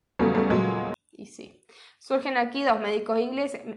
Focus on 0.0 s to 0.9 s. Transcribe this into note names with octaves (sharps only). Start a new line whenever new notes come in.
E2 C#3 F#3 G3 A3
G3 A3
A#2 F#3 G#3